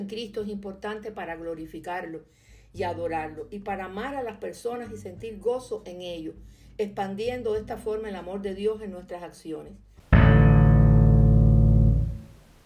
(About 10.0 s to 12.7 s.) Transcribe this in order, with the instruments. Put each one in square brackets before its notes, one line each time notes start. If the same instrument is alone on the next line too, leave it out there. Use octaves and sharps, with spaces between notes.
[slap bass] A1 F2 D3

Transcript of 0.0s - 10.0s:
en Cristo es importante para glorificarlo y adorarlo y para amar a las personas y sentir gozo en ello, expandiendo de esta forma el amor de Dios en nuestras acciones